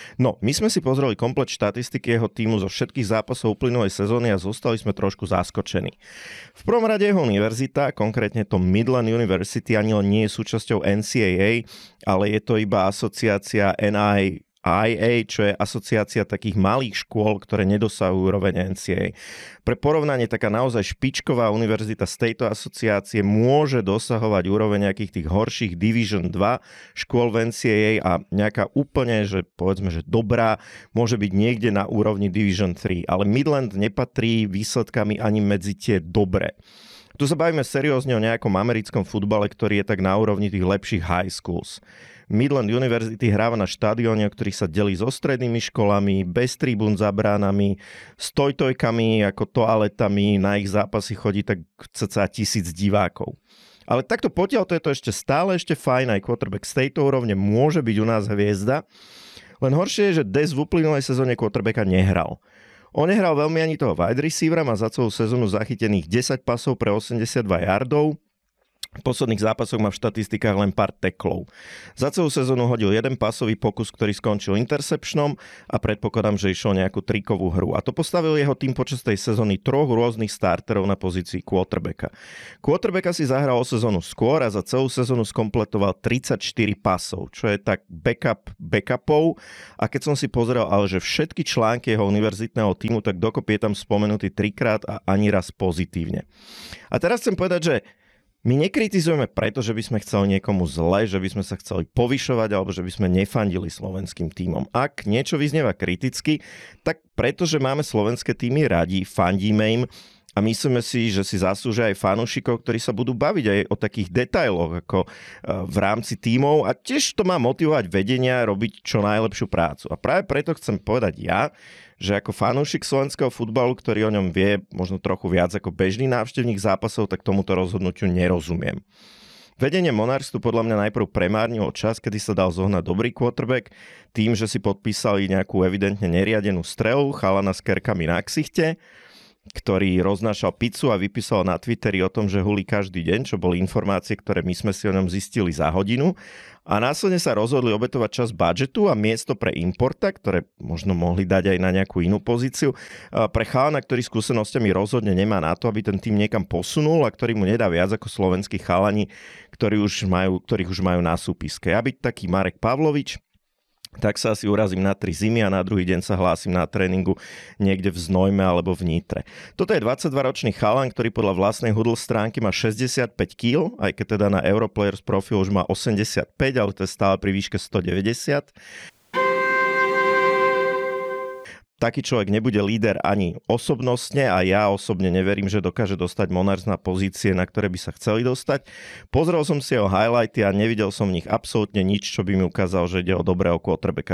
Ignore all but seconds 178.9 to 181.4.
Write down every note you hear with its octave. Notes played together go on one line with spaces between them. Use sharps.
G4 C5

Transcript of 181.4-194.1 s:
taký človek nebude líder ani osobnostne a ja osobne neverím, že dokáže dostať Monarchs na pozície, na ktoré by sa chceli dostať. Pozrel som si jeho highlighty a nevidel som v nich absolútne nič, čo by mi ukázal, že ide o dobrého quarterbacka.